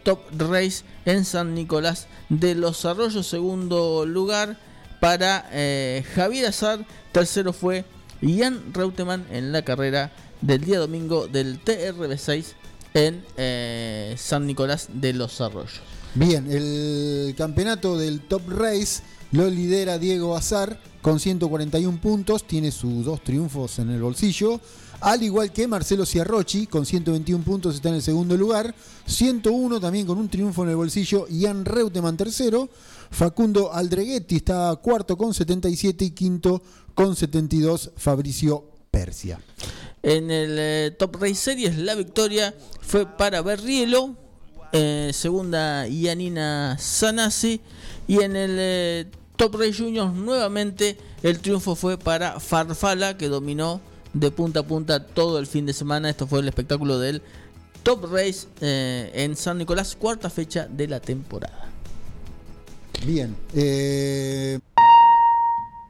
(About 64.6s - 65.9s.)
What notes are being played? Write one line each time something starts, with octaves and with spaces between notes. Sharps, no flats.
A#5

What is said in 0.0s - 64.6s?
Top Race en San Nicolás de los Arroyos. Segundo lugar para eh, Javier Azar. Tercero fue Ian Reutemann en la carrera del día domingo del TRB6 en eh, San Nicolás de los Arroyos. Bien, el campeonato del Top Race lo lidera Diego Azar con 141 puntos, tiene sus dos triunfos en el bolsillo, al igual que Marcelo Ciarrochi con 121 puntos está en el segundo lugar, 101 también con un triunfo en el bolsillo, Ian Reutemann tercero, Facundo Aldreghetti está cuarto con 77 y quinto con 72 Fabricio Persia. En el eh, Top Race Series la victoria fue para Berrielo, eh, segunda Yanina Sanasi. Y en el eh, Top Race Juniors nuevamente el triunfo fue para Farfala que dominó de punta a punta todo el fin de semana. Esto fue el espectáculo del Top Race eh, en San Nicolás, cuarta fecha de la temporada. Bien, eh,